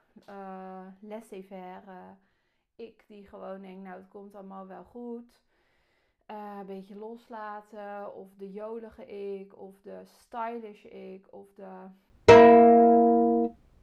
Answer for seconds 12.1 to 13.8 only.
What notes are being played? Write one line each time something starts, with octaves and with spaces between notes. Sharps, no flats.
A#3 E4